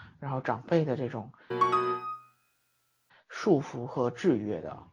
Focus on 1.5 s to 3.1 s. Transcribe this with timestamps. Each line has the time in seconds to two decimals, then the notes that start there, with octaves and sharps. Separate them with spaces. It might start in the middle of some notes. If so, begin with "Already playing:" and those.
Already playing: B2 F#3 A#3
1.61 C#6
1.72 D#6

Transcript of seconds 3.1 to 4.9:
束缚和制约的。